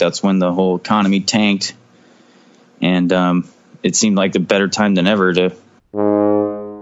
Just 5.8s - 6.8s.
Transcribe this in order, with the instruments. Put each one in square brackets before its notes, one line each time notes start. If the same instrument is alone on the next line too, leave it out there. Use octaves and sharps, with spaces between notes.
[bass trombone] G#2